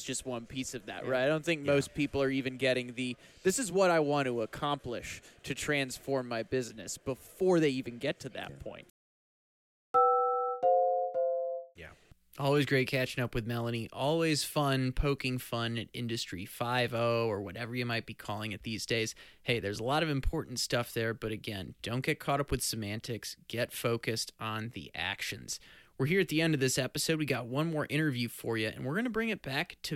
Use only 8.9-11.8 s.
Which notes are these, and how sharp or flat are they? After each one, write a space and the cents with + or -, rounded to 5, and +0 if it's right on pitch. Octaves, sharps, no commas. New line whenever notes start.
B4 +0 G5 -25 E6 +0
A4 +10 C5 +0 F5 +45
C5 -10 E5 +45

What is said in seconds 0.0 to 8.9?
just one piece of that, Yeah. right? I don't think Yeah. most people are even getting the this is what I want to accomplish to transform my business before they even get to that point.